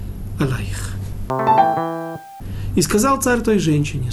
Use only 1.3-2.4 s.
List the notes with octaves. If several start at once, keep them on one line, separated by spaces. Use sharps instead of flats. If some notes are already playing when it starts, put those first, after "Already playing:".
Already playing: C3
A3
A5
E3 G5
E3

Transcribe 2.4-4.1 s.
И сказал царь той женщине,